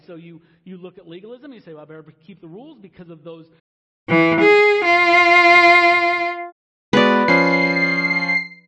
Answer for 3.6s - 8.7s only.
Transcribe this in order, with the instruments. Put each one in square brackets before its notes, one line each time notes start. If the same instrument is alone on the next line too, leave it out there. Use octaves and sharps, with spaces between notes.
[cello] E3
G#4
F4
[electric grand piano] G#3 B3 F#4 [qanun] B4 D5
[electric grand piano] F3 C#4 [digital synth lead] C7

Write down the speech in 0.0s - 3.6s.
So you, you look at legalism, you say, well, I better keep the rules because of those